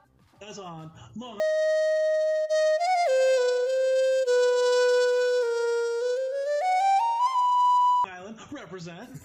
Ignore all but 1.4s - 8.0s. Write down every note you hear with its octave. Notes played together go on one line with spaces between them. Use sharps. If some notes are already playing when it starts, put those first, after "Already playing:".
Already playing: D#5
D#5
F5
F#5
F5
C5
B4
C5
B4
A#4
B4
C5
C#5
D5
F#5
G5
A#5
B5
C6
B5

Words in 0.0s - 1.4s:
That's on Long